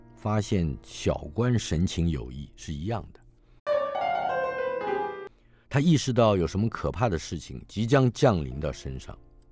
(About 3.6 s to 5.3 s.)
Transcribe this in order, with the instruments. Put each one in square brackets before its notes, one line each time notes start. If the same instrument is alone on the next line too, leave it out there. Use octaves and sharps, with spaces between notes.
[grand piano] D5
C#5
F#5
F5
F#5
C5
C5
B4
G#4
G4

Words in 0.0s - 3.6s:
发现小官神情有异是一样的。